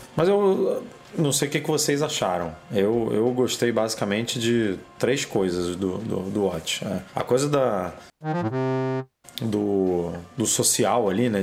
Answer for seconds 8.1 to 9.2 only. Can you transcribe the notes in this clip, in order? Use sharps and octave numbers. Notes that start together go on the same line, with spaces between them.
D#3
F3
A2
C3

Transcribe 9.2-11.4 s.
do, do social ali, né?